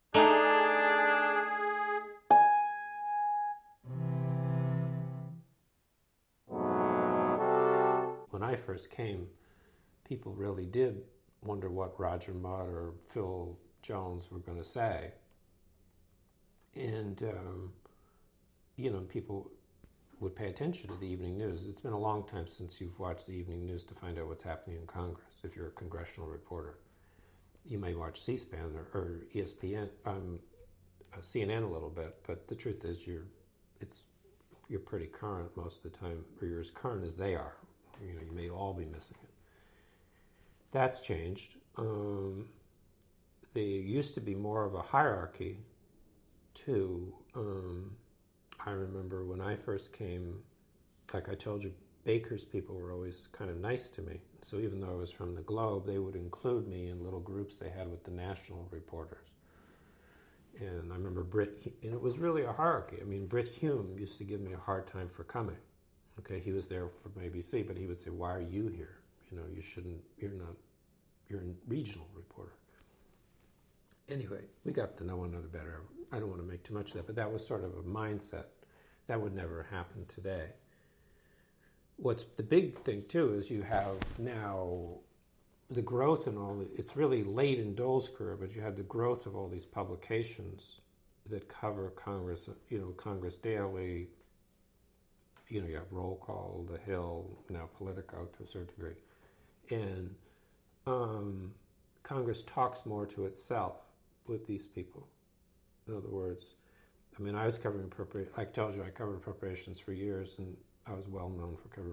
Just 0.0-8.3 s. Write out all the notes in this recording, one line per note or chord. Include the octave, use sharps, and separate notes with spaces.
A3 D4 D#4 G#4
G#5
C3 E3
F2 G#2 B2 F#3 A3 B3
C3 G3 F#4 A4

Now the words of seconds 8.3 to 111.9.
When I first came, people really did wonder what Roger Mudd or Phil Jones were going to say, and um, you know, people would pay attention to the evening news. It's been a long time since you've watched the evening news to find out what's happening in Congress if you're a congressional reporter you may watch C-SPAN or, or ESPN, um, uh, CNN a little bit, but the truth is you're it's you're pretty current most of the time, or you're as current as they are. You know, you may all be missing it. That's changed. Um, there used to be more of a hierarchy, too. Um, I remember when I first came, like I told you, Baker's people were always kind of nice to me. So even though I was from the Globe, they would include me in little groups they had with the national reporters. And I remember Brit, and it was really a hierarchy. I mean, Brit Hume used to give me a hard time for coming. Okay, he was there from ABC, but he would say, "Why are you here? You know, you shouldn't. You're not. You're a regional reporter." Anyway, we got to know one another better. I don't want to make too much of that, but that was sort of a mindset that would never happen today what's the big thing too is you have now the growth and all. It's really late in Dole's career, but you had the growth of all these publications that cover Congress. You know, Congress Daily. You know, you have Roll Call, The Hill, now Politico to a certain degree, and um, Congress talks more to itself with these people. In other words, I mean, I was covering appropriate. I told you I covered appropriations for years, and I was well known for covering